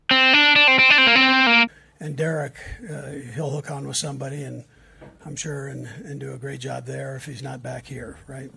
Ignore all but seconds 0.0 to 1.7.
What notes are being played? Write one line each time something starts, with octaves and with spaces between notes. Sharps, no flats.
C4
D4
D4
C4
C4
D4
C4
A#3
C4
A#3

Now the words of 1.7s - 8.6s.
And Derek, uh, he'll hook on with somebody, and I'm sure, and, and do a great job there if he's not back here, right?